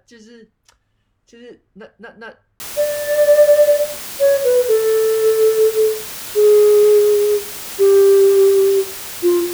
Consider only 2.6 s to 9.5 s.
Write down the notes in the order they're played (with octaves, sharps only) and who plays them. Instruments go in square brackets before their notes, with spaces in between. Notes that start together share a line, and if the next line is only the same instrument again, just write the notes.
[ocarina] D5
C#5
B4
A4
G#4
G4
F4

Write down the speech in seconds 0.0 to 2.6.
就是就是那那那